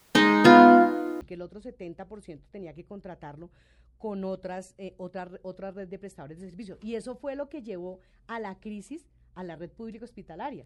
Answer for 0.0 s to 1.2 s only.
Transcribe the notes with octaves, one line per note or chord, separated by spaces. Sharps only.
G#3 D#4
B3 F4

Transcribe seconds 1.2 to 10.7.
y que el otro 70% tenía que contratarlo con otras, eh, otra, otra red de prestadores de servicios. Y eso fue lo que llevó a la crisis a la red pública hospitalaria.